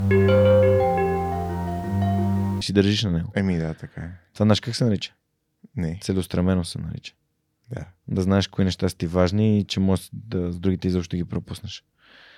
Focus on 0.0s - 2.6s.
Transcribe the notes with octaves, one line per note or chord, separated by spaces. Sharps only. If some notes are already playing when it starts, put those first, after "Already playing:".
Already playing: G2
G4
C5
C5
G4
F2 G5
G4
G5
F5
F4
F5
G2 F4
F5
F4
F4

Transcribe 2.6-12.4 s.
си държиш на него. Еми да, така е. Това знаеш как се нарича? Не. Целеустремено се нарича. Да. Да знаеш кои неща са ти важни и че можеш да с другите изобщо ги пропуснеш.